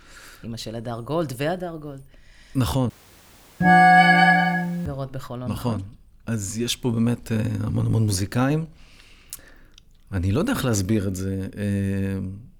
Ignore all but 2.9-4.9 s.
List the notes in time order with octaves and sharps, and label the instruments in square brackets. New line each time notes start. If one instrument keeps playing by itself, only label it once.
[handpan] F3 [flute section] D4 F#5 G#6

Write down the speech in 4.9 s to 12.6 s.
גרות בחולון. נכון. אז יש פה באמת המון המון מוזיקאים. אני לא יודע איך להסביר את זה. אה,